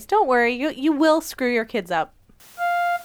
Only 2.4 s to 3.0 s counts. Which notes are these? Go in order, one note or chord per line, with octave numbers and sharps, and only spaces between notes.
F5